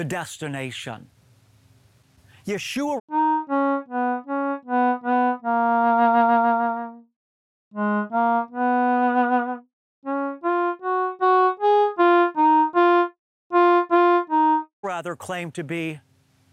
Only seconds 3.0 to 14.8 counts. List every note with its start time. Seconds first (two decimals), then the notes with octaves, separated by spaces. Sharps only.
3.11 D#4
3.50 C#4
3.88 B3
4.27 C#4
4.65 B3
5.04 B3
5.42 A#3
7.74 G#3
8.13 A#3
8.51 B3
10.06 C#4
10.44 F4
10.82 F#4
11.21 F#4
11.60 G#4
11.99 F4
12.37 D#4
12.75 F4
13.53 F4
13.92 F4
14.30 D#4